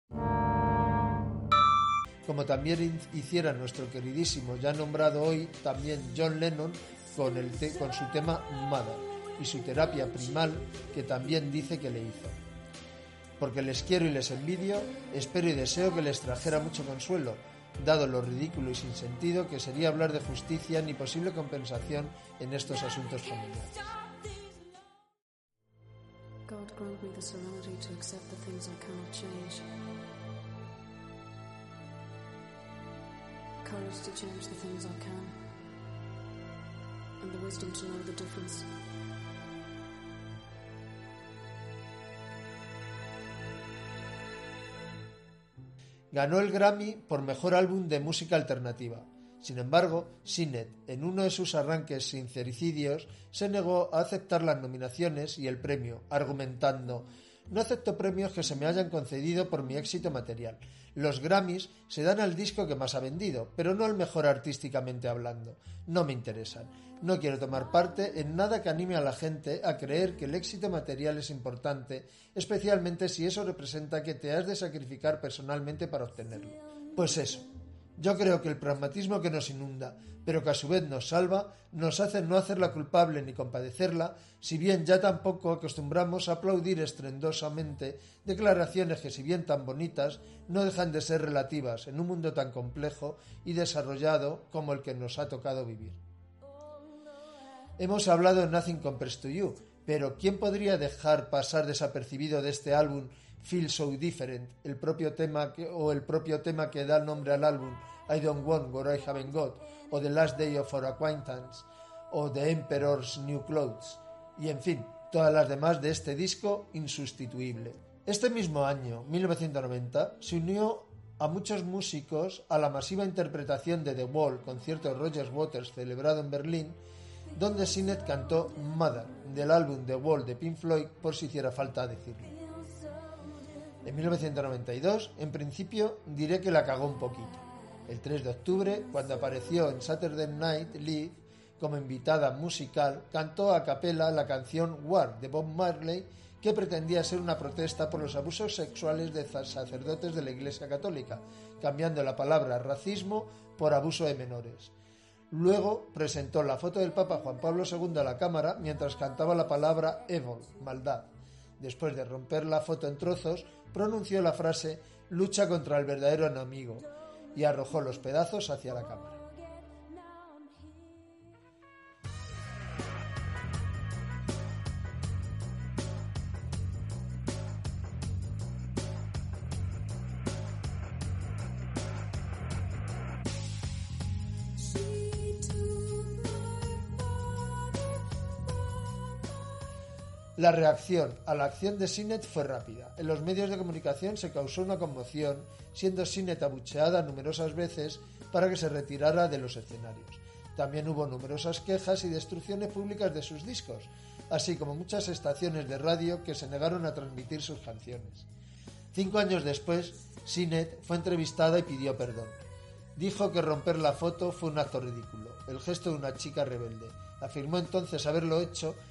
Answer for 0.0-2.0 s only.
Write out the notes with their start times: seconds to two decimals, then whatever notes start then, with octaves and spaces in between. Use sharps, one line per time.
0.12 G#1 D2 A#3
1.52 D6 E6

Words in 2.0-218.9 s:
como también hiciera nuestro queridísimo, ya nombrado hoy también John Lennon, con, el con su tema Mother y su terapia primal, que también dice que le hizo. Porque les quiero y les envidio, espero y deseo que les trajera mucho consuelo, dado lo ridículo y sin sentido que sería hablar de justicia ni posible compensación en estos asuntos familiares. God grant me the serenity to accept the things I cannot change. Courage to change the things I can. And the wisdom to know the difference. Ganó el Grammy por Mejor Álbum de Música Alternativa. Sin embargo, Sinet, en uno de sus arranques sincericidios, se negó a aceptar las nominaciones y el premio, argumentando no acepto premios que se me hayan concedido por mi éxito material. Los Grammys se dan al disco que más ha vendido, pero no al mejor artísticamente hablando. No me interesan. No quiero tomar parte en nada que anime a la gente a creer que el éxito material es importante, especialmente si eso representa que te has de sacrificar personalmente para obtenerlo. Pues eso, yo creo que el pragmatismo que nos inunda, pero que a su vez nos salva, nos hace no hacerla culpable ni compadecerla, si bien ya tampoco acostumbramos a aplaudir estrendosamente declaraciones que, si bien tan bonitas, no dejan de ser relativas en un mundo tan complejo y desarrollado como el que nos ha tocado vivir. Hemos hablado de Nothing Compares to You, pero ¿quién podría dejar pasar desapercibido de este álbum Feel So Different, el propio tema que, o el propio tema que da nombre al álbum I Don't Want What I Haven't Got, o The Last Day of Our Acquaintance, o The Emperor's New Clothes, y en fin, Todas las demás de este disco insustituible. Este mismo año, 1990, se unió a muchos músicos a la masiva interpretación de The Wall, concierto de Roger Waters celebrado en Berlín, donde Sinet cantó Mother, del álbum The Wall de Pink Floyd, por si hiciera falta decirlo. En 1992, en principio, diré que la cagó un poquito. El 3 de octubre, cuando apareció en Saturday Night Live como invitada musical, cantó a capela la canción War de Bob Marley que pretendía ser una protesta por los abusos sexuales de sacerdotes de la Iglesia Católica, cambiando la palabra racismo por abuso de menores. Luego presentó la foto del Papa Juan Pablo II a la cámara mientras cantaba la palabra evil, maldad. Después de romper la foto en trozos, pronunció la frase lucha contra el verdadero enemigo y arrojó los pedazos hacia la cámara. La reacción a la acción de Sinet fue rápida. En los medios de comunicación se causó una conmoción, siendo Sinet abucheada numerosas veces para que se retirara de los escenarios. También hubo numerosas quejas y destrucciones públicas de sus discos, así como muchas estaciones de radio que se negaron a transmitir sus canciones. Cinco años después, Sinet fue entrevistada y pidió perdón. Dijo que romper la foto fue un acto ridículo, el gesto de una chica rebelde. Afirmó entonces haberlo hecho